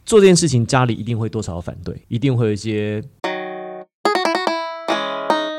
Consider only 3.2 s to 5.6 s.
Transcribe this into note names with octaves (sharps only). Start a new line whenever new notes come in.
D#3 F#3
G#4
F#4
E4
F#4
E4
E3 G#3 C#4
D#4